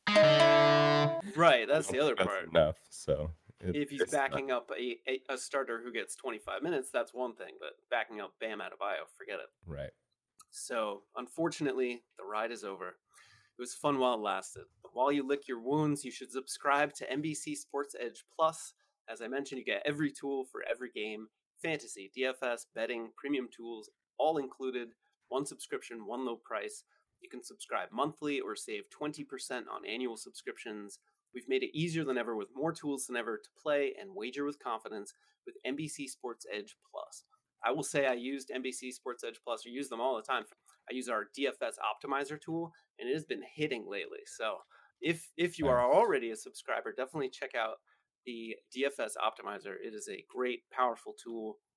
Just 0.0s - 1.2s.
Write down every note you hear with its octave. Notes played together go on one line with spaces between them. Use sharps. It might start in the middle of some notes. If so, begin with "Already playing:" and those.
G#3
D#4
D3
E4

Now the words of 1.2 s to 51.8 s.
right? That's the other that's part. Enough. So it, if he's backing not... up a, a, a starter who gets 25 minutes, that's one thing. But backing up Bam Adebayo, forget it. Right. So unfortunately, the ride is over. It was fun while it lasted. But while you lick your wounds, you should subscribe to NBC Sports Edge Plus. As I mentioned, you get every tool for every game fantasy, DFS, betting, premium tools, all included. One subscription, one low price. You can subscribe monthly or save 20% on annual subscriptions. We've made it easier than ever with more tools than ever to play and wager with confidence with NBC Sports Edge Plus. I will say I used NBC Sports Edge Plus or use them all the time. I use our DFS optimizer tool and it has been hitting lately. So if if you are already a subscriber, definitely check out the DFS optimizer. It is a great, powerful tool